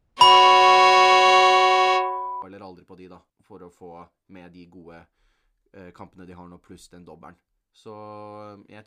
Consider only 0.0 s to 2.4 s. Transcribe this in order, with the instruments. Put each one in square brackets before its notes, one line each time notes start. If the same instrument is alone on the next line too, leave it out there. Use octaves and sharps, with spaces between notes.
[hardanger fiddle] F#4 C#5 [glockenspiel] B5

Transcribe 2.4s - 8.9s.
eller aldri på de, da, for å få med de gode eh, kampene de har nå, pluss den dobbelen. Så jeg